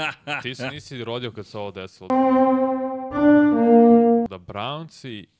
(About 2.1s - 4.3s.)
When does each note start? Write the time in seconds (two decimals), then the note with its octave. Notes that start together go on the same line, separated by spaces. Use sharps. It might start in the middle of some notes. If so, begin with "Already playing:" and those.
Already playing: C4
3.13 D4
3.55 A#3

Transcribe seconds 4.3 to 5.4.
Da Brownsi